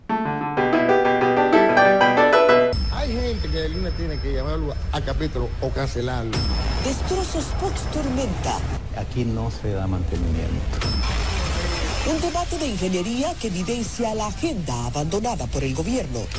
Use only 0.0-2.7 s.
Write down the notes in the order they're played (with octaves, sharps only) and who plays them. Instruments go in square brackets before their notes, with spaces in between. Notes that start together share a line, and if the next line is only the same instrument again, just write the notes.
[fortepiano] A3
D3
D3
B2 G4
B2 E4
B3 G4
B2 G4
B2 G4
D4 G4
G3 E4 A4
B2
D5 G5
G3
B2 G5 B5
D4 A4 D5
D4 B4 E5
B2 B4 E5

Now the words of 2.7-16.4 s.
Hay gente que el lunes tiene que llamarlo a capítulo o cancelarlo. Destrozos post tormenta. Aquí no se da mantenimiento. Un debate de ingeniería que evidencia la agenda abandonada por el gobierno.